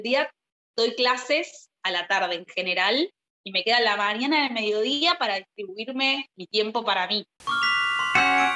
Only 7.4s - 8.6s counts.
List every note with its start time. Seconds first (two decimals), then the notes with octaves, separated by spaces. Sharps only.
7.47 C#6 D6 F6
7.62 F#6 B6 F7
7.99 C6
8.15 C#4 F#4 C6 E6 G6
8.38 E6 D7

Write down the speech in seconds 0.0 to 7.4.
día doy clases a la tarde en general y me queda la mañana y el mediodía para distribuirme mi tiempo para mí.